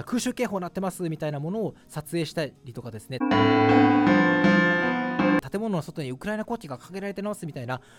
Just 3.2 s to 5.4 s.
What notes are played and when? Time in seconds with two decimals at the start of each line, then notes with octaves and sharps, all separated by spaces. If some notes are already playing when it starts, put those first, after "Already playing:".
Already playing: C4 D4
3.31 A2 C4
3.69 B3 D4
4.07 F3
4.44 F3
4.82 B3
5.19 F3 D4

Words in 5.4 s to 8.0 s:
建物の外にウクライナ国旗が掲げられてますみたいな